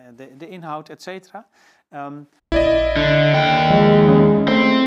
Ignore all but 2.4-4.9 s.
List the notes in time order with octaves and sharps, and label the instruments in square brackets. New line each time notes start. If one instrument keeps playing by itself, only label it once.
[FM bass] A#1 [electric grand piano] E4 D5 D#5
[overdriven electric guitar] D3
D#2 G5
[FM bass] F3 [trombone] G#3
[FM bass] C#4
[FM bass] A3 [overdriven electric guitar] C4 C5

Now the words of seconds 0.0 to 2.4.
de, de, inhoud, et cetera. Um,